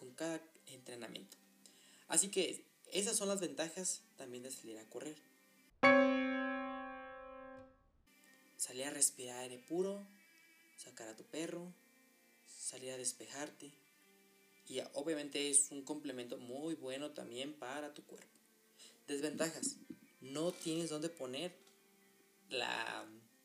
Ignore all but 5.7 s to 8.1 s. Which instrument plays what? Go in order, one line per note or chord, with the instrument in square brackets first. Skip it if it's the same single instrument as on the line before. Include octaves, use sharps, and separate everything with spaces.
[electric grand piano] C4 C#5 C#7